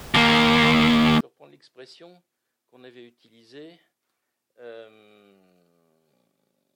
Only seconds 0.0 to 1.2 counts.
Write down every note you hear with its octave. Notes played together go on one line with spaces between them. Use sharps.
D#2 A#3